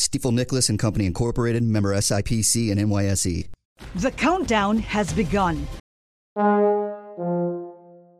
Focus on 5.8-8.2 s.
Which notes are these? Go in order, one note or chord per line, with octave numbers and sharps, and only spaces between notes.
G#3
F3